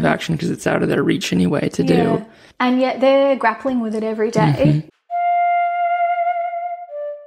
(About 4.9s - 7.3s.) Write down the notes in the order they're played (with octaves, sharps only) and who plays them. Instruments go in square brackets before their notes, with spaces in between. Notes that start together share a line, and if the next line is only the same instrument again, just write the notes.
[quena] F5
D5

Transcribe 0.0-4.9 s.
action because it's out of their reach anyway to do. And yet they're grappling with it every day Mm-hmm.